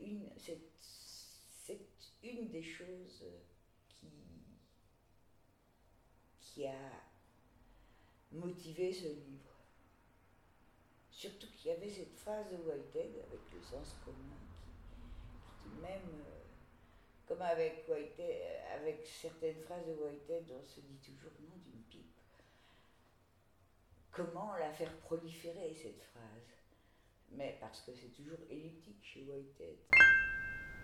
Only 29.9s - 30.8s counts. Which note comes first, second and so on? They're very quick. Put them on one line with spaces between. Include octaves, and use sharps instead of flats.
C7 E7 G6